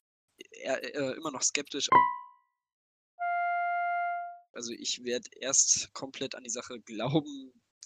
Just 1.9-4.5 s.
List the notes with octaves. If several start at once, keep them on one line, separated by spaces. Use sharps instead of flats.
B5 C6
F5